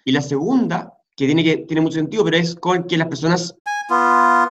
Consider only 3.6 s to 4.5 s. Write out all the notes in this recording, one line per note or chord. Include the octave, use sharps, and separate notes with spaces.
G#5
B3 F4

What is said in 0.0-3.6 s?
Y la segunda, que tiene, que, tiene mucho sentido, pero es con que las personas,